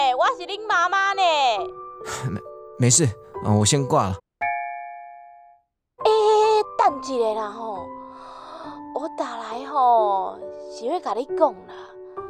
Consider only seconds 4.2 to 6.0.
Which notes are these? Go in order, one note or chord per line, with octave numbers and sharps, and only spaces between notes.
F5 G#5 G#6 A6 C#7 D7